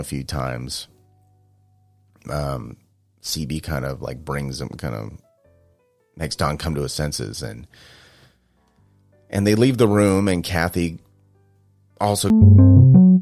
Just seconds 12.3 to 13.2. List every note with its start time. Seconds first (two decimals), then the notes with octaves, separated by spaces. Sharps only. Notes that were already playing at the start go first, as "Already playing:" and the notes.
Already playing: A3
12.41 G2
12.58 C4
12.76 C3
12.94 F#3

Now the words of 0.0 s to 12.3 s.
few times, um, CB kind of like brings him, kind of makes Don come to his senses, and and they leave the room, and Kathy also